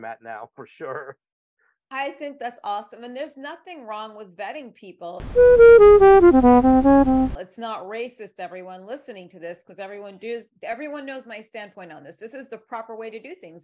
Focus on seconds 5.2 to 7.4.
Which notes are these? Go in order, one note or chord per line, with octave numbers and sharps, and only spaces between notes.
B4
A#4
G#4
G4
F4
C4
B3
C4
C#4
C4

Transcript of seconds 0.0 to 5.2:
at now for sure. I think that's awesome. And there's nothing wrong with vetting people.